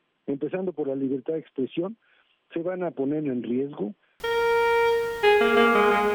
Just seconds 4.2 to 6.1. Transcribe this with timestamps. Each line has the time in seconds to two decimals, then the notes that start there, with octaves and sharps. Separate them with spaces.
4.24 A#4
5.23 G#4
5.40 A#3
5.57 A#3
5.74 G#3
5.91 G#3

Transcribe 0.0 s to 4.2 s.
empezando por la libertad de expresión, se van a poner en riesgo,